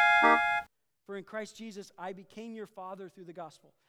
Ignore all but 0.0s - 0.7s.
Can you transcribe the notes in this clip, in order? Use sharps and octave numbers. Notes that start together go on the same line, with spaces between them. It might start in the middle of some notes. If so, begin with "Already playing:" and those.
Already playing: F5 G#5
A#3 D#4 G4